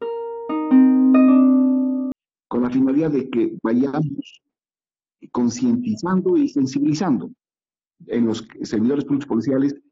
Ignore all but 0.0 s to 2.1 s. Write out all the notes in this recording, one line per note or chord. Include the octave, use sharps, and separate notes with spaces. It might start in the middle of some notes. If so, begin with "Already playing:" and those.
A#4
D#4
C4
D#5
D4